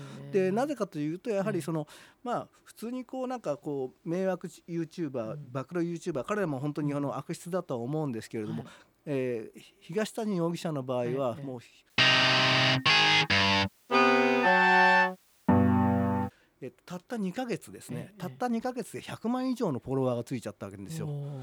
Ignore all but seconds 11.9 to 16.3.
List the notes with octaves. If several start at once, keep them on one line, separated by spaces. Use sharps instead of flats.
C3 D#4
D#3 G#4
G2
C3 B3
F#3 F#4 G5 A5
G2 B2